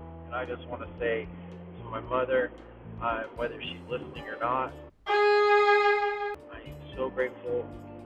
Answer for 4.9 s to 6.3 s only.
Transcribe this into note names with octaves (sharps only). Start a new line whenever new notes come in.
G#4